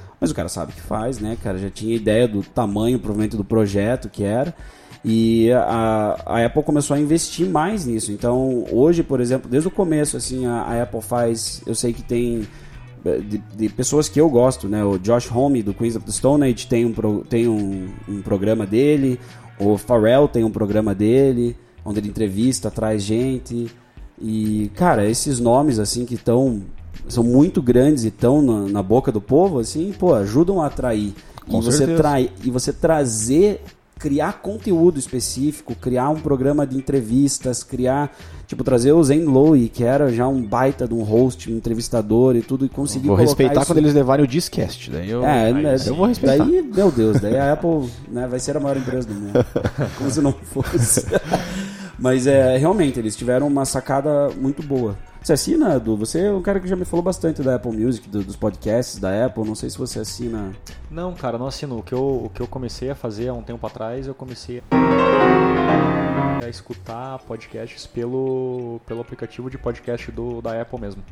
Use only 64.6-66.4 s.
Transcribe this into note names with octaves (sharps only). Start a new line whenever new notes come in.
F2 C3 D#3 A#4
C#5
C5
A#4
G#4
F2 C3 D#3 F#4
F4
F2 C#3 D#4
C#3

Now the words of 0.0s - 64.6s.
Mas o cara sabe o que faz, né, cara? Já tinha ideia do tamanho, provavelmente, do projeto que era. E a, a Apple começou a investir mais nisso. Então, hoje, por exemplo, desde o começo, assim, a, a Apple faz. Eu sei que tem eh, de, de pessoas que eu gosto, né? O Josh Homme do Queens of the Stone Age tem um, pro- tem um, um programa dele, o Pharrell tem um programa dele, onde ele entrevista, traz gente. E, cara, esses nomes, assim, que estão. são muito grandes e estão na, na boca do povo, assim, pô, ajudam a atrair. Com e, você trai, e você trazer criar conteúdo específico, criar um programa de entrevistas, criar, tipo, trazer o Zen Lowe, que era já um baita de um host, um entrevistador e tudo, e conseguir Vou respeitar isso- quando eles levarem o Discast. Daí eu, É, aí né, eu vou respeitar. Daí, meu Deus, daí a Apple né, vai ser a maior empresa do mundo. Como se não fosse. Mas é, realmente, eles tiveram uma sacada muito boa. Você assina, Edu? Você é um cara que já me falou bastante da Apple Music, do- dos podcasts da Apple. Não sei se você assina. Não, cara, não assino. O que, eu, o que eu comecei a fazer há um tempo atrás, eu comecei